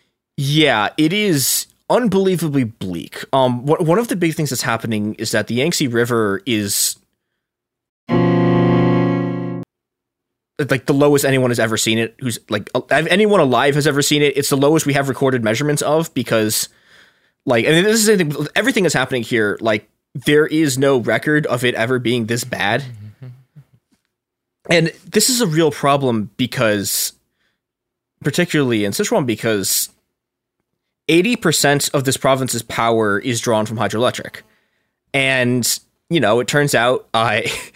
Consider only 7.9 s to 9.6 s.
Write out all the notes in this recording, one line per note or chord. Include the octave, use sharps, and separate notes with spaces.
B2 F3 C#4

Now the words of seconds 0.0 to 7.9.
yeah, it is unbelievably bleak. Um, what, one of the big things that's happening is that the Yangtze River is